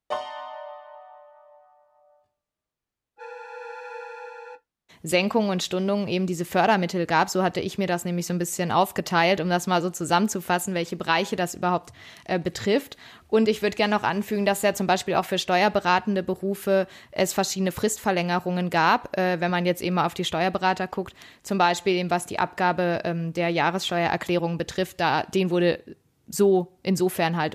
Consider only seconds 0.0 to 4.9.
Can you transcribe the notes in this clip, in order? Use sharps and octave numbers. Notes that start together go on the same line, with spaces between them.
D5 D#5 F#5 A5 A#5 C6
A#4 B4 G#5 A5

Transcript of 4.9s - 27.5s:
Senkungen und Stundungen eben diese Fördermittel gab. So hatte ich mir das nämlich so ein bisschen aufgeteilt, um das mal so zusammenzufassen, welche Bereiche das überhaupt äh, betrifft. Und ich würde gerne noch anfügen, dass ja zum Beispiel auch für steuerberatende Berufe es verschiedene Fristverlängerungen gab. Äh, wenn man jetzt eben mal auf die Steuerberater guckt, zum Beispiel eben was die Abgabe ähm, der Jahressteuererklärung betrifft, da den wurde so insofern halt